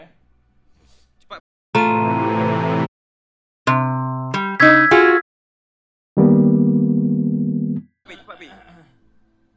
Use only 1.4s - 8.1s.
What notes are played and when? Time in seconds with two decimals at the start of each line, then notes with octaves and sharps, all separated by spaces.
1.75 A2 C3 E3 A3 F4 A#5 D#7
3.67 C3
4.34 G3
4.60 C#3 D#4 E6 G#6 B6
4.91 F4 F#4 G#4
6.17 D#3 G3 A#3 B3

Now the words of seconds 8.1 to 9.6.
Pi, cepat Pi